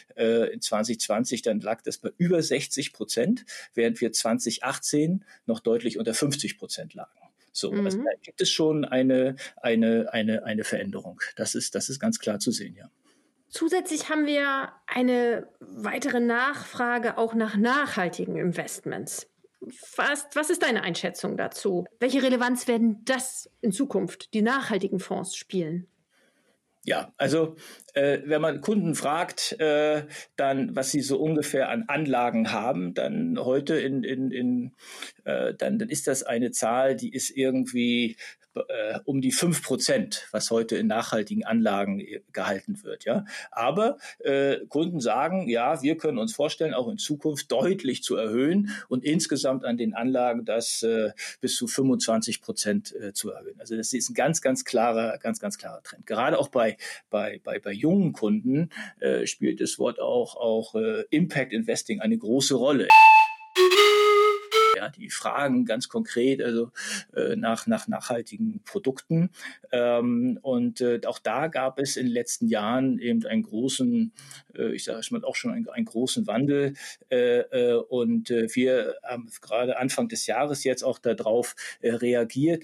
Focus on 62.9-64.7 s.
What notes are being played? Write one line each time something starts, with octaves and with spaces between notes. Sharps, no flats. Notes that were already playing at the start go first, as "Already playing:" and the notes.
Already playing: A5
F#4
F#4
G#4
A4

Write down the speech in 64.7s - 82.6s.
Ja, die fragen ganz konkret also äh, nach nach nachhaltigen Produkten. Ähm, und äh, auch da gab es in den letzten Jahren eben einen großen, äh, ich sage mal auch schon einen, einen großen Wandel. Äh, äh, und äh, wir haben gerade Anfang des Jahres jetzt auch darauf äh, reagiert,